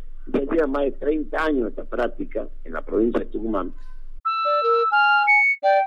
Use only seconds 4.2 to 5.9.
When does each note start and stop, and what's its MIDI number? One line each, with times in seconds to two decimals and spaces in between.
4.25 4.91 88
4.45 4.63 74
4.63 4.83 70
4.91 5.39 80
4.91 5.22 89
5.27 5.51 97
5.63 5.79 74
5.63 5.82 79